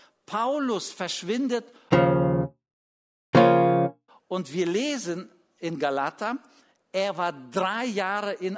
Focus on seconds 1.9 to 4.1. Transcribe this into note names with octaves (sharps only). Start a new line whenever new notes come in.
D#2 C#3 F3
C#3 F3 A#3 C#4 F4